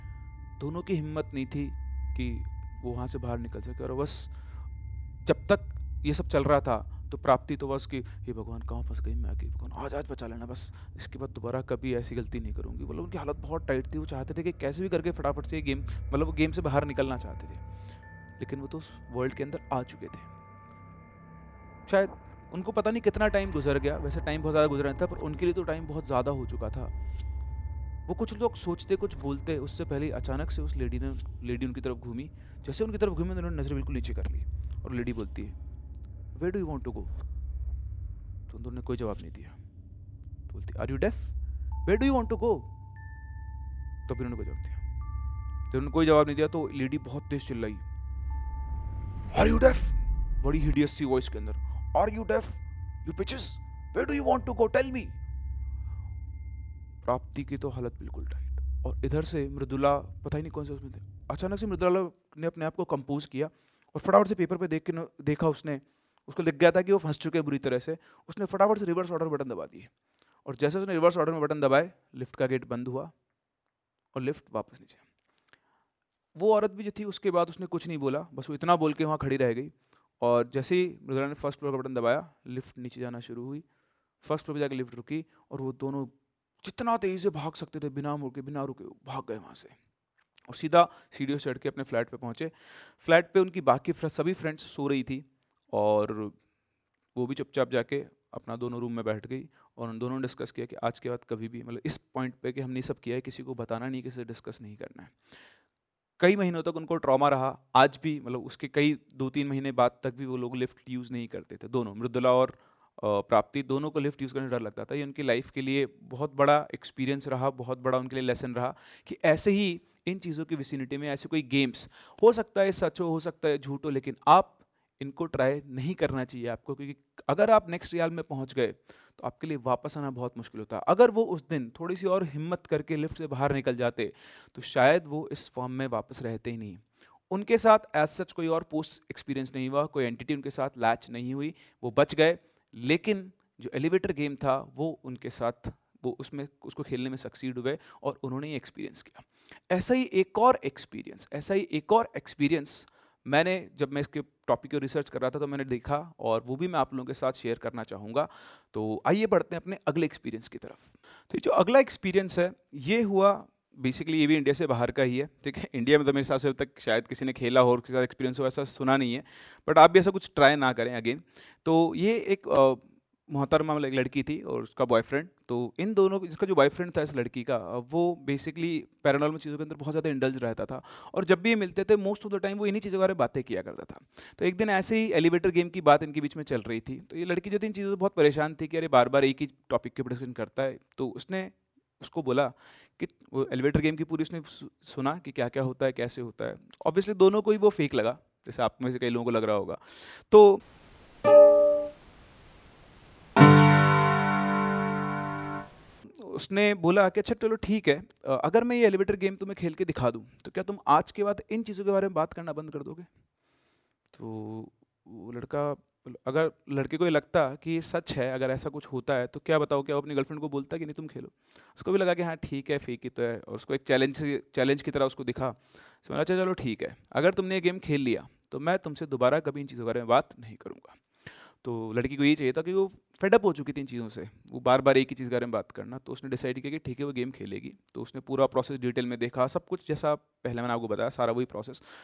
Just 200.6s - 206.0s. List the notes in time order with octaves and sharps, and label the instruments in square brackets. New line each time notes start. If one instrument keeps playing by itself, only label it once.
[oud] D4 G#4
[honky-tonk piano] G2 D3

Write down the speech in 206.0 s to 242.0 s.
उसने बोला कि अच्छा चलो ठीक है अगर मैं ये एलिवेटर गेम तुम्हें खेल के दिखा दूँ तो क्या तुम आज के बाद इन चीज़ों के बारे में बात करना बंद कर दोगे? तो वो लड़का, अगर लड़के को ये लगता कि ये सच है, अगर ऐसा कुछ होता है तो क्या बताओ, क्या वो अपनी गर्लफ्रेंड को बोलता कि नहीं, तुम खेलो? उसको भी लगा कि हाँ ठीक है फेक ही तो है, और उसको एक चैलेंज चैलेंज की तरह उसको दिखा। तो अच्छा चलो ठीक है, अगर तुमने ये गेम खेल लिया तो मैं तुमसे दोबारा कभी इन चीज़ों के बारे में बात नहीं करूँगा। तो लड़की को यही चाहिए था कि वो फेडअप हो चुकी थी इन चीज़ों से। वो बार बार एक ही चीज़ के बारे में बात करना तो उसने डिसाइड किया कि ठीक है, वो गेम खेलेगी। तो उसने पूरा प्रोसेस डिटेल में देखा, सब कुछ जैसा पहले मैंने आपको बताया, सारा वही प्रोसेस